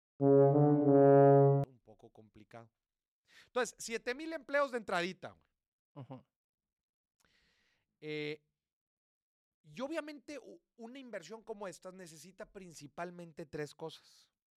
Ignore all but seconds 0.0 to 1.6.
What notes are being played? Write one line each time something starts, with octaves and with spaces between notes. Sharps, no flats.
C#3
D3
C#3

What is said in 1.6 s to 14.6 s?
un poco complicado. Entonces, 7 mil empleos de entradita. güey. Eh, y obviamente una inversión como esta necesita principalmente tres cosas.